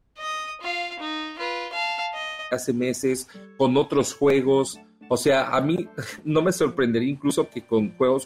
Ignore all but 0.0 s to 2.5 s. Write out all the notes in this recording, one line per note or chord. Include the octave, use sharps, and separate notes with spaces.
D#5 D#6
F4 F5
D#4
F4 B4
F5 A5
D#5